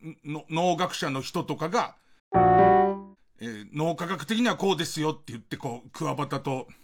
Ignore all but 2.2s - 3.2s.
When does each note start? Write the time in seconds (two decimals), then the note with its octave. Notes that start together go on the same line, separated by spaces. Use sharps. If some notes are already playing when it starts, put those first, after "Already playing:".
2.34 A#1 F#4
2.58 G3